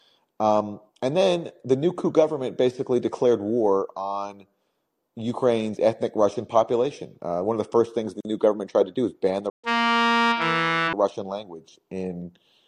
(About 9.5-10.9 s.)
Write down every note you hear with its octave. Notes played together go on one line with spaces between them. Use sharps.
A#3
E3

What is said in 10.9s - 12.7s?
Russian language in